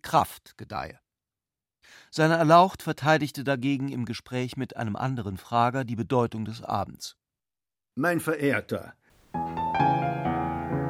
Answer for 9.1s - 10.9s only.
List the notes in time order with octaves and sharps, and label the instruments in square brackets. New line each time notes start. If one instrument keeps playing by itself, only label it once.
[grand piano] E2 G#5
A5
G5
C#3 E3 G#5
F5
E2 F#5
C#3 E3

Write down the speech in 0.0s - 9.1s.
Kraft gedeihe. Seine Erlaucht verteidigte dagegen im Gespräch mit einem anderen Frager die Bedeutung des Abends. Mein Verehrter,